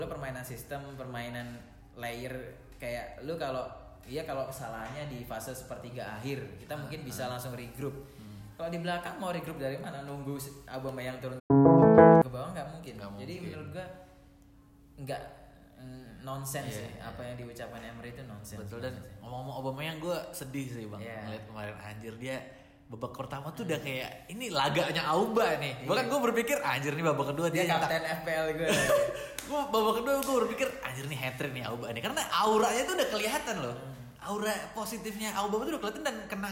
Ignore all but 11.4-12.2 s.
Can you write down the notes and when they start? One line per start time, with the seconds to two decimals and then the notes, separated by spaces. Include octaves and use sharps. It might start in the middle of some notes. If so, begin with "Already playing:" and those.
11.50 C#3
11.65 E3
11.82 A3
11.98 E3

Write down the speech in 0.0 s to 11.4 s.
permainan sistem, permainan layer kayak lu kalau iya kalau kesalahannya di fase sepertiga akhir kita mungkin bisa langsung regroup. Kalau di belakang mau regroup dari mana? Nunggu Aubameyang turun